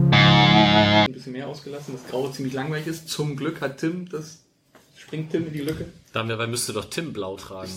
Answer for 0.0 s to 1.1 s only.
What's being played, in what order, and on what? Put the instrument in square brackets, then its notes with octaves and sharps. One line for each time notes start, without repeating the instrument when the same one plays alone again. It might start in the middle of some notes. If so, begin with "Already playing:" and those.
Already playing: [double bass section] C#2 C#3 F3
[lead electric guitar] G#2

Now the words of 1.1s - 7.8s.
ein bisschen mehr ausgelassen. Das Graue ziemlich langweilig ist. Zum Glück hat Tim das, springt Tim in die Lücke. Dabei müsste doch Tim blau tragen.